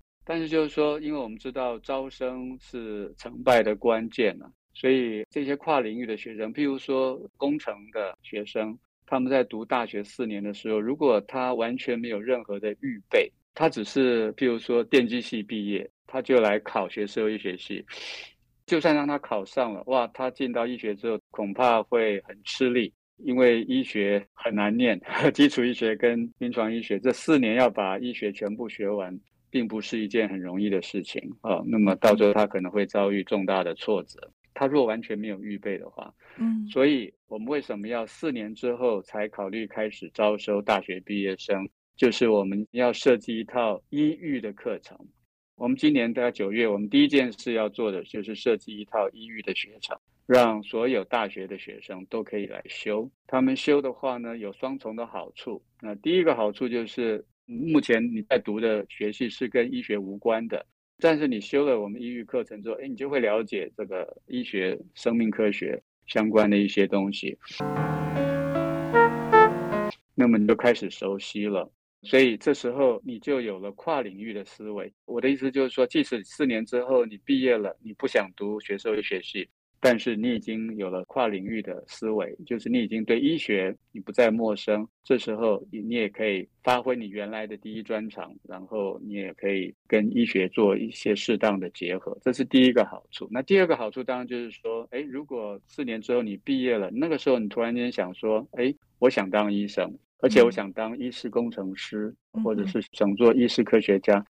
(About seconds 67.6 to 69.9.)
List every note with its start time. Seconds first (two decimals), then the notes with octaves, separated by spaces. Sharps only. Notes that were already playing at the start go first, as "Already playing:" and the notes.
Already playing: D3 G3 C4
67.76 D#2
68.16 C#4
68.55 E4
68.94 A#3 A#4
69.32 F3 A4
69.72 G#3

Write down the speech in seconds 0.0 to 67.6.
但是就是说，因为我们知道招生是成败的关键呢、所以这些跨领域的学生，譬如说工程的学生，他们在读大学四年的时候，如果他完全没有任何的预备，他只是譬如说电机系毕业，他就来考学士后医学系，就算让他考上了，哇，他进到医学之后恐怕会很吃力，因为医学很难念，基础医学跟临床医学这四年要把医学全部学完，并不是一件很容易的事情啊。那么到时候他可能会遭遇重大的挫折。他如果完全没有预备的话，嗯，所以我们为什么要四年之后才考虑开始招收大学毕业生？就是我们要设计一套医育的课程。我们今年在九月，我们第一件事要做的就是设计一套医育的学程，让所有大学的学生都可以来修。他们修的话呢，有双重的好处。那第一个好处就是，目前你在读的学系是跟医学无关的。但是你修了我们医育课程之后，哎，你就会了解这个医学、生命科学相关的一些东西，